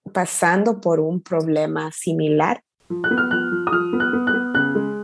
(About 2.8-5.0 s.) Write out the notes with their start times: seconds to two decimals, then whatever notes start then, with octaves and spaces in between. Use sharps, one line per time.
2.90 F3
3.04 F#6
3.11 B3
3.18 F6
3.31 F3 F#6
3.52 F3
3.67 D#6
3.72 F3 F6
3.93 B3
4.00 F#6
4.13 B3
4.27 F#6
4.34 B3
4.54 C#3 F#6
4.75 G#3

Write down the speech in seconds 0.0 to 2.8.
pasando por un problema similar